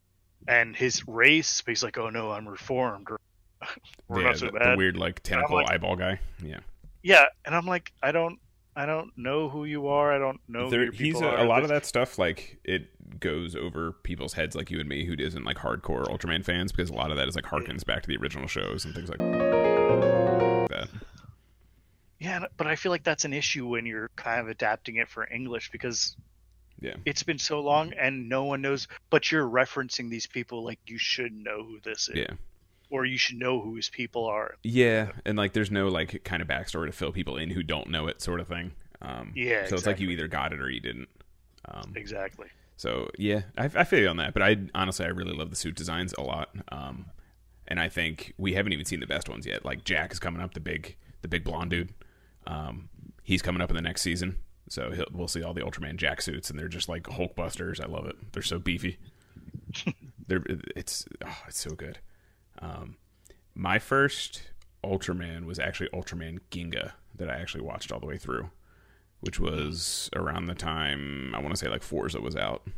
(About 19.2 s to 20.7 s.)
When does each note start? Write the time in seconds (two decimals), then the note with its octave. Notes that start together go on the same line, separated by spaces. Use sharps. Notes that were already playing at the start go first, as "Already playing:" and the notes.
Already playing: F3 A#3 C#4 D#5
19.33 D#5
19.40 C#5
19.52 A#4
19.64 G#4
19.77 A#4
19.89 A#2 F#3 C4 C5
20.02 C#5
20.15 F4
20.27 F#4
20.40 A#4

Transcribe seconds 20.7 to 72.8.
that Yeah, but I feel like that's an issue when you're kind of adapting it for English because yeah it's been so long and no one knows. But you're referencing these people like you should know who this is, yeah or you should know who his people are. yeah and like there's no like kind of backstory to fill people in who don't know it sort of thing um Yeah, so it's like you either got it or you didn't um Exactly. So yeah, I, I feel you on that. But I honestly, I really love the suit designs a lot. Um, and I think we haven't even seen the best ones yet. Like Jack is coming up, the big, the big blonde dude. Um, he's coming up in the next season, so he'll, we'll see all the Ultraman Jack suits, and they're just like Hulk busters. I love it. They're so beefy. they're it's oh, it's so good. Um, my first Ultraman was actually Ultraman Ginga that I actually watched all the way through which was around the time I want to say like Fourze was out.